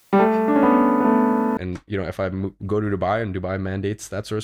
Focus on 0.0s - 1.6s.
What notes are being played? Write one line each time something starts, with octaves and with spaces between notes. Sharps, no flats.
G3
A3
D4
C#4
B3
B3
A3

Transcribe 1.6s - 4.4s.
And you know, if I mo- go to Dubai and Dubai mandates that sort of